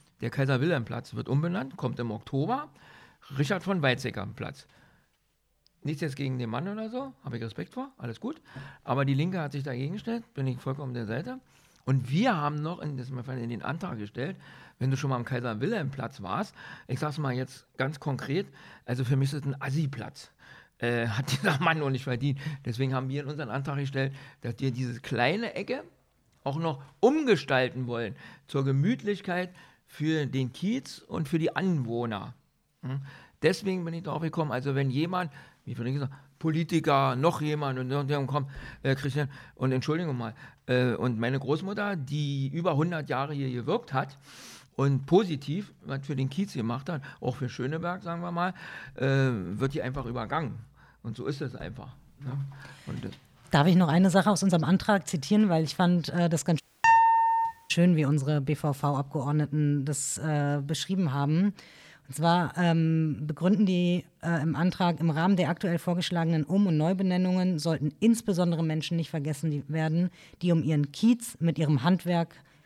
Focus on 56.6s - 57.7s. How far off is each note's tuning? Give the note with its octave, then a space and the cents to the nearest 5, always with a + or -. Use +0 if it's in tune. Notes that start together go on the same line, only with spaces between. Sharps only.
A#5 -45